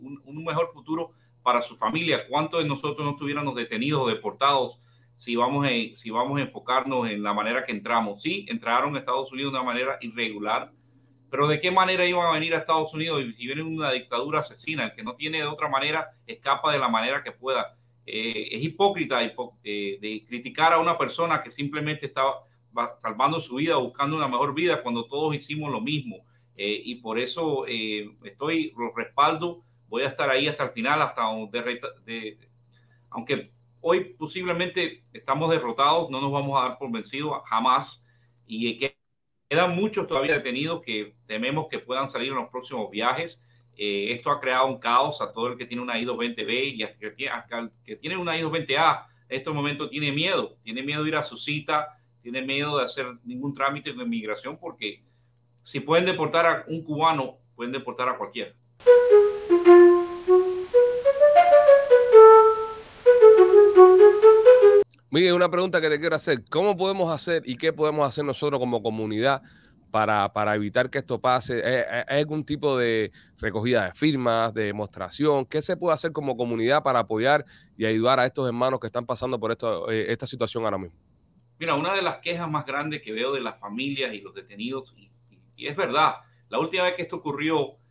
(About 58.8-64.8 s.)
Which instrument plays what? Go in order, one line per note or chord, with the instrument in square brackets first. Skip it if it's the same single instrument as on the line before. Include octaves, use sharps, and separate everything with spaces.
[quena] B4
G#4
F4
F4
F#4
B4
C#5
D5
F5
D5
C#5
B4
A4
B4
A4
F#4
G#4
F#4
G#4
A4
B4
G#4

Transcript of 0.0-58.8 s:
un mejor futuro para su familia. ¿Cuántos de nosotros no estuviéramos detenidos o deportados si vamos, a, si vamos a enfocarnos en la manera que entramos? Sí, entraron a Estados Unidos de una manera irregular, pero ¿de qué manera iban a venir a Estados Unidos si vienen una dictadura asesina? El que no tiene de otra manera escapa de la manera que pueda. Eh, es hipócrita eh, de criticar a una persona que simplemente estaba va- salvando su vida, buscando una mejor vida, cuando todos hicimos lo mismo. Eh, y por eso eh, estoy, lo respaldo, voy a estar ahí hasta el final, hasta donde, de- aunque hoy posiblemente estamos derrotados, no nos vamos a dar por vencidos jamás. Y que quedan muchos todavía detenidos que tememos que puedan salir en los próximos viajes. Eh, esto ha creado un caos a todo el que tiene una I-220B y hasta que hasta el que tiene una I-220A. En este momento tiene miedo, tiene miedo de ir a su cita, tiene miedo de hacer ningún trámite de inmigración porque si pueden deportar a un cubano, pueden deportar a cualquiera.